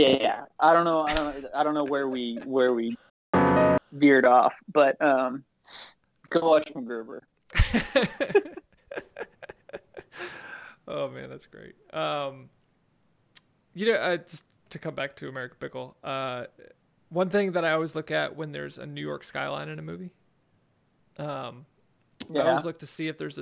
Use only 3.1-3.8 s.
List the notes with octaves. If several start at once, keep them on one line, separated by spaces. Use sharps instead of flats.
F2 C#3 F#3 B3
D#5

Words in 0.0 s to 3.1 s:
yeah, yeah. I don't know. I don't. I don't know where we where we